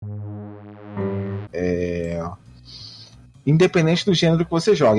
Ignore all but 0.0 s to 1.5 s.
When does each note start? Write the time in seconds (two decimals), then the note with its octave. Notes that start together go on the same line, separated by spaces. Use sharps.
0.02 G#2
0.97 G2 G3